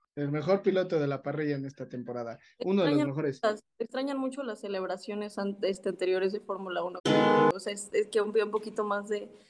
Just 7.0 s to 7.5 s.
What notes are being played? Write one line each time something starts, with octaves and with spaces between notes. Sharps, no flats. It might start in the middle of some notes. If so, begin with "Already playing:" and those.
D#3 G#3 B3 A4